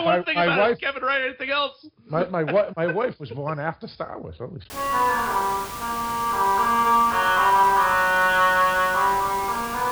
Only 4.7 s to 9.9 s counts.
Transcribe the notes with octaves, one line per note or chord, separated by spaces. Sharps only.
C#4
B3
A#3
G3
A#3
G3
A#3
A#3
F#3
G3
G3
G3
F#3
G3
G3
A#3
B3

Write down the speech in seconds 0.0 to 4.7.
want to think my about it. wife- Has Kevin write anything else? My my wi- my wife was born after Star Wars.